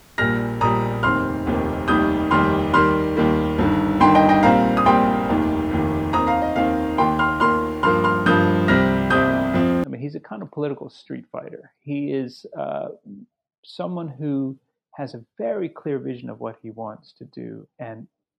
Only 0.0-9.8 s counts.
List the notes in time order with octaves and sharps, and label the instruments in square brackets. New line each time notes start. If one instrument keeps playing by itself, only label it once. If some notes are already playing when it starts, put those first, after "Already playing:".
[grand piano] A#1 A#2 G3 F6 A#6
A#1 A#2 G3 A#5 D#6
F1 D#2 D#3 C4 C6 F6
F1 D#2 D#3 C4
F1 D#2 D#3 G3 D#6 G6
F1 D#2 D#3 G3 C6 F6
D#2 D#3 G3 A#3 C6 F6
D#2 D#3 G3 A#3
G1 G2 D#3
G1 G2 D#3 G5 C6
D#5 G5
D#5 G5
A#1 A#2 G3 C4 F5 A#5
D#6
A#1 A#2 G3 C4 G5 C6
F1 D#2 D#3
F1 D#2 D#3
D#2 D#3 C4 A#5 D#6
F5 A#5
D#5
D#2 D#3 C4 F5
D#2 D#3 A#3 G5 C6
C6 F6
D#2 D#3 A#3 C6 F6
G2 F3 A#3 C6 F6
C6 F6
G2 F3 A#3 D#6 G6
C2 C3 G3 C4 F6 A#6
C2 C3 G3 C4 D#6 G6
F2 F3 C4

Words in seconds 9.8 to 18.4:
I mean, he's a kind of political street fighter. He is uh, someone who has a very clear vision of what he wants to do and